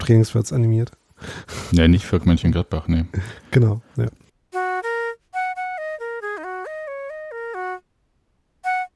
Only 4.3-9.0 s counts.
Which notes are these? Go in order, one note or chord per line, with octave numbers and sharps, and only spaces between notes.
F#4
A#4
F#5
F#5
D#5
A#4
G#4
D#4
F#4
D#5
C#5
D#5
A#4
F#4
F#5